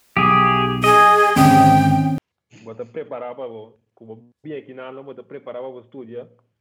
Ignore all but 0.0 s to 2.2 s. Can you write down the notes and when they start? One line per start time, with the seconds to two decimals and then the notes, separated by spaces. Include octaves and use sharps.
0.17 B1 G4 G#4
0.84 G#4 D#5
1.36 G#1 D3 D#3 C4 C#4 G5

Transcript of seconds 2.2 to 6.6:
Bota preparar para o como bem aqui na aula, bota preparar para o estúdio.